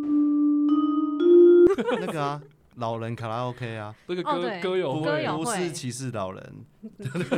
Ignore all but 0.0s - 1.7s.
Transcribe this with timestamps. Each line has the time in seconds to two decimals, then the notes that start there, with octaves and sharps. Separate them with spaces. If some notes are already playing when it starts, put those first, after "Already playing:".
Already playing: D4
0.69 D#4
1.20 F4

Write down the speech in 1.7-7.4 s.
那个啊，老人卡拉 OK 啊，那个歌歌友会，不是歧视老人，